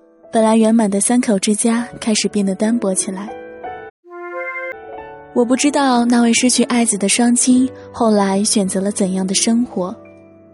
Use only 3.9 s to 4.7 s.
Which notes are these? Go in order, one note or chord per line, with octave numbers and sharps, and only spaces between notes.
F4
C5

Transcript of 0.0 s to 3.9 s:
本来圆满的三口之家开始变得单薄起来。